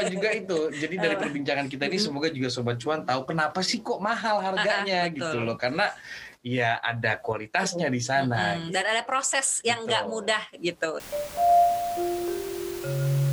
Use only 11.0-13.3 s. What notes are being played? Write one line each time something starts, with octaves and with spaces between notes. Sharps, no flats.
D5
F5
F4
G4
C#3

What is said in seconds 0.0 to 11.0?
juga itu. Jadi dari perbincangan kita ini semoga juga sobat cuan tahu kenapa sih kok mahal harganya uh, uh, gitu loh. Karena ya ada kualitasnya di sana. Hmm, dan ada proses yang nggak mudah gitu.